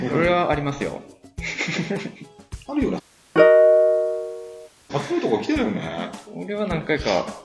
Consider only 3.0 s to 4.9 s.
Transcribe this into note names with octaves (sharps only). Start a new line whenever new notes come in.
F#4 A#4 D#5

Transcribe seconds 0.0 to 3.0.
俺はありますよ。あるよね。